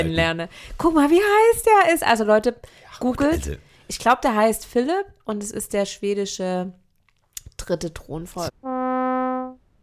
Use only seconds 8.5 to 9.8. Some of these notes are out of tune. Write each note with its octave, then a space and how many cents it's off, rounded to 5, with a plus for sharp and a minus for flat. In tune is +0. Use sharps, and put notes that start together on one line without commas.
C4 -35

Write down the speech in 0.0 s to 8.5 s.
kennenlerne. Guck mal, wie heiß der ist. Also Leute, googelt. Ich glaube, der heißt Philipp und es ist der schwedische dritte Thronfolger.